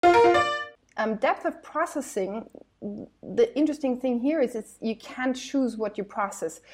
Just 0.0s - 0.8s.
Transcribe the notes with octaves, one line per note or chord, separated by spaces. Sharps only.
F4
A#4
F4
D5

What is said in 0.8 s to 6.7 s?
um, depth of processing the interesting thing here is it's you can't choose what you process.